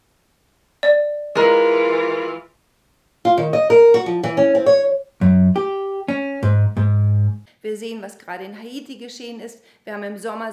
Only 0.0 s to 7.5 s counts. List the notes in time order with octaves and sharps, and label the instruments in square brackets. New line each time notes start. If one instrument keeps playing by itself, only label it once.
[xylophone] D5
[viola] E3 F4 [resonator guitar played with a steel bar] G#3 A#4
[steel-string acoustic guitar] F4
D#3
D#5
A#4
F#4
F3
E3
C#4
C4
C#5
[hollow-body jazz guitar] F#2
G4
C#4
G#2
G#2